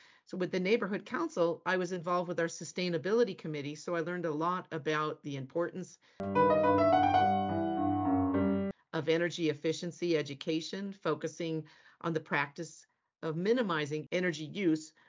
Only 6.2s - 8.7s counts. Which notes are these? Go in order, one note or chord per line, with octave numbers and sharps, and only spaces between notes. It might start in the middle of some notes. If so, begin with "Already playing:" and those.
Already playing: G2 G3
D#3 B4
D#5
G2 B4
E5
G2 F#5
G5
F#5
G3
E3
G2
F#2
G3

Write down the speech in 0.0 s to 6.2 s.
So, with the Neighborhood Council, I was involved with our Sustainability Committee, so I learned a lot about the importance